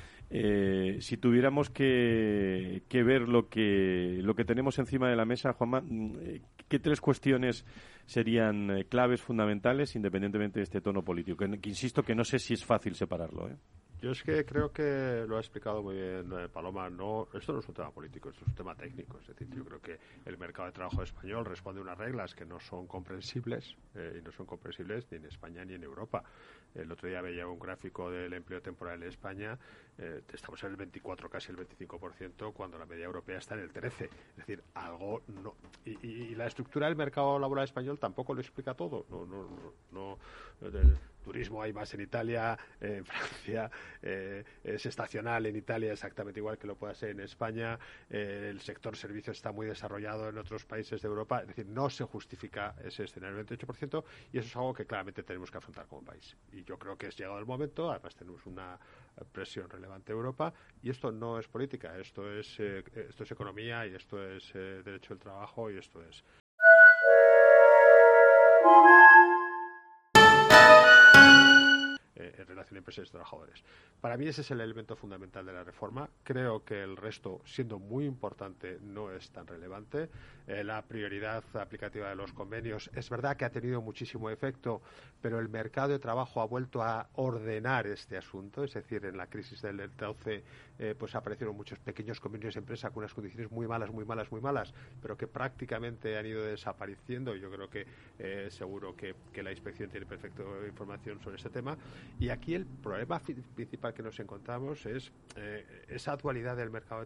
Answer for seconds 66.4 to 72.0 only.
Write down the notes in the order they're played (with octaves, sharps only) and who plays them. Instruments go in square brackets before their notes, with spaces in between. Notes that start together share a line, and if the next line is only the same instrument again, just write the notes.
[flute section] E5 F#6
A#4 C#5 D5 E5
E4 F4 G#5 C6
F4 A5 C6 G#6
[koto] A4
[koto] B3 E4 A5 [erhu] D#5
[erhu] F#6
[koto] C#4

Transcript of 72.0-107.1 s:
eh, en relación a empresas y trabajadores. Para mí ese es el elemento fundamental de la reforma. Creo que el resto, siendo muy importante, no es tan relevante. Eh, la prioridad aplicativa de los convenios es verdad que ha tenido muchísimo efecto, pero el mercado de trabajo ha vuelto a ordenar este asunto. Es decir, en la crisis del 12 eh, pues aparecieron muchos pequeños convenios de empresa con unas condiciones muy malas, muy malas, muy malas, pero que prácticamente han ido desapareciendo. Yo creo que seguro que, que la inspección tiene perfecta información sobre este tema. Y aquí el problema principal que nos encontramos es eh, esa dualidad del mercado de